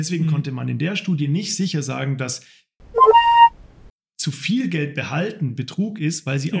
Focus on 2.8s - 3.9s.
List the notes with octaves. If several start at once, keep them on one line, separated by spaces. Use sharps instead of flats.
A#4
C6
A4
A#5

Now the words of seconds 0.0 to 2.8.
Deswegen Mhm. konnte man in der Studie nicht sicher sagen, dass